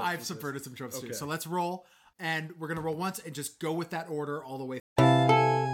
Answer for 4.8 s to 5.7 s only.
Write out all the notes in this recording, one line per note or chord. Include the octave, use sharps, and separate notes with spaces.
C3 E3 F5 A5
A4 G#5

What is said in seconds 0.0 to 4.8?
I've subverted this. some tropes too. So let's roll. And we're going to roll once and just go with that order all the way